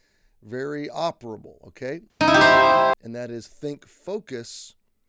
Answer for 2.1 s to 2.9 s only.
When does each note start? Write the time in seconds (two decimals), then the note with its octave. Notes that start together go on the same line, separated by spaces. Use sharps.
2.21 D#4
2.27 E4
2.34 G4
2.41 C5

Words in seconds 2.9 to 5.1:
And that is think focus